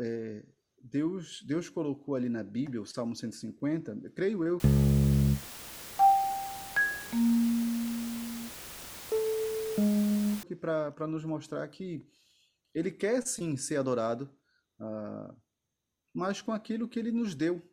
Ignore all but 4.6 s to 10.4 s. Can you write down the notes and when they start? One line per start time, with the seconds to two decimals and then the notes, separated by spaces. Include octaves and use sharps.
4.64 C#2
5.99 G5
6.76 G#6
7.13 A#3
9.12 A4
9.78 G#3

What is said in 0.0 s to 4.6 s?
é, Deus, Deus colocou ali na Bíblia, o Salmo 150, creio eu